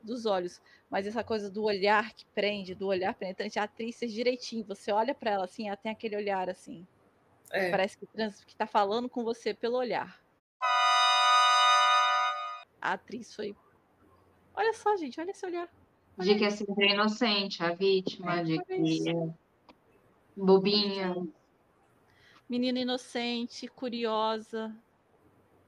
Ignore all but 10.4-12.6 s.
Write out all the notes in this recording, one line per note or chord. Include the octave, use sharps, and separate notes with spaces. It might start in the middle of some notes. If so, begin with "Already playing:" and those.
D5 F5 F#5 B5 D#6